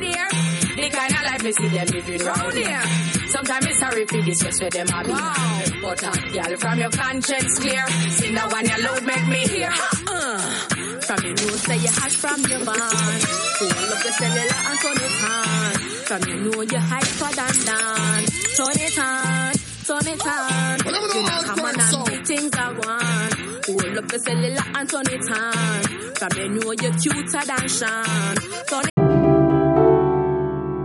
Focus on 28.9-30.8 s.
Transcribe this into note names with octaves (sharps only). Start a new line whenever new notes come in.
D2 C#3 G3 E4 G4
E4 G4
E4 G4
F#4 A4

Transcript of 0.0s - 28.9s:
dear, the kind of life me see them living round here. Sometimes it's sorry for this just where them a be. But a gyal from your conscience clear. See now when your load make me hear. Uh. From your nose say you hot from your band. Pull up the cellular and turn it on. From your know you hyper than Dan. Turn it on, turn it on. You know come on and things I want. Hold up the and turn it on. From you know you're cuter than Sean. Turn